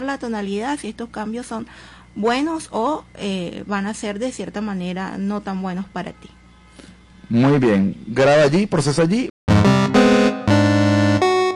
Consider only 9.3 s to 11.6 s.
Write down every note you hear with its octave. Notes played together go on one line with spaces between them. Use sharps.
F2 G#2
C3 G3
G#3 B3 C4
G#2 D4
F#4